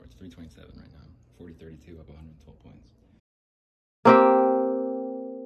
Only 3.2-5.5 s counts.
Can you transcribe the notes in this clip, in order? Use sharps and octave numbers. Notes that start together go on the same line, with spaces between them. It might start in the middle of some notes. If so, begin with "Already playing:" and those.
A#3 C4 G4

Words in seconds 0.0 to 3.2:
It's 327 right now. 4032 up 112 points.